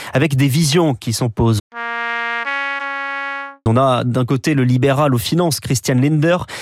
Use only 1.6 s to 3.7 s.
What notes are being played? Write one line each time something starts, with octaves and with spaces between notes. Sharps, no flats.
A#3
C#4
C#4